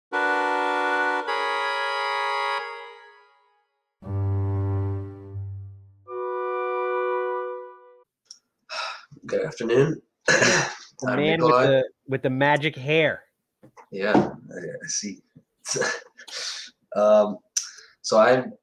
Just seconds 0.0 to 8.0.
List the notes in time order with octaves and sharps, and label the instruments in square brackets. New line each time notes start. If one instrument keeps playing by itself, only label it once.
[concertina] D4 F#4 A#4 B4
G#4 A#4 C#5 B5
[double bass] G2
[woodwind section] F#4 D6 [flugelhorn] B4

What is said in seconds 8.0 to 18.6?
Good afternoon. the man with the with the magic hair. Yeah, I, I see. um, so I